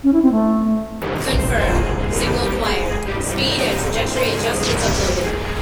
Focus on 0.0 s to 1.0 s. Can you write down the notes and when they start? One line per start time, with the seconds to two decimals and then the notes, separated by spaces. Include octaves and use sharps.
0.04 C#4
0.13 E4
0.22 C4
0.32 A3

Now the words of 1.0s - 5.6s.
Confirm. Signal acquired. Speed and trajectory adjustments uploaded.